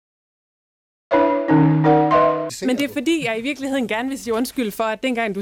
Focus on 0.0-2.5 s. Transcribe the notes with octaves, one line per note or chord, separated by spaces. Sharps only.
D4 E4 B4 C#5 E5
D#3 C#4 D#4
D#4 A#4 D5 F#5
B4 D#5 E5 C6